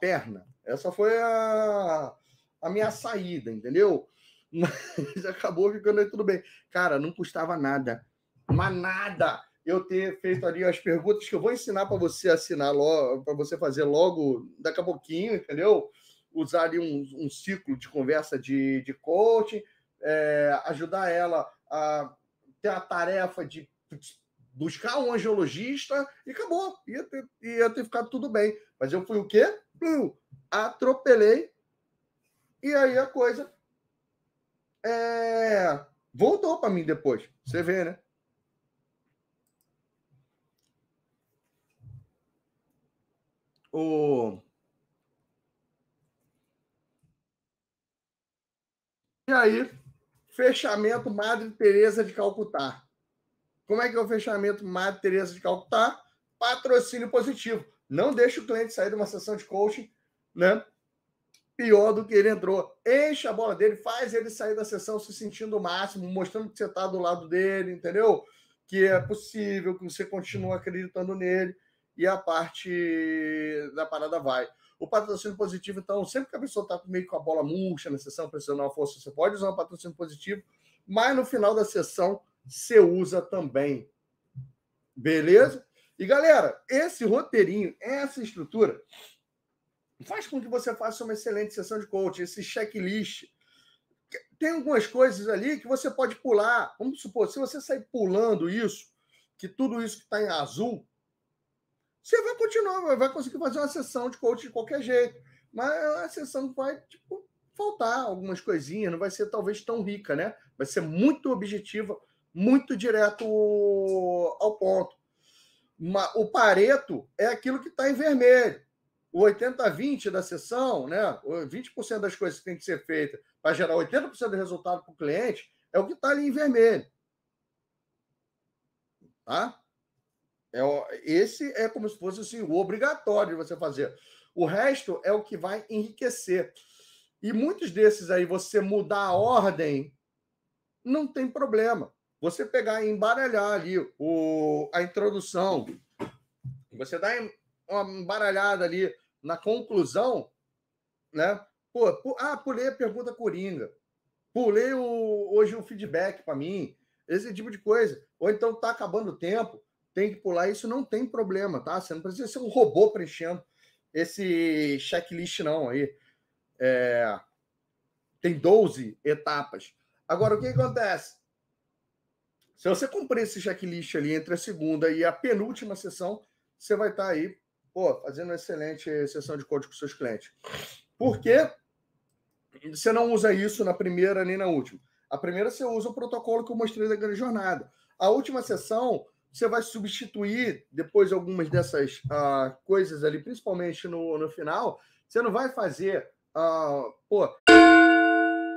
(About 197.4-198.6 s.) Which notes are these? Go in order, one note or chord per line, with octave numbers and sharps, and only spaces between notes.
E4 A4 F5 F#6 F7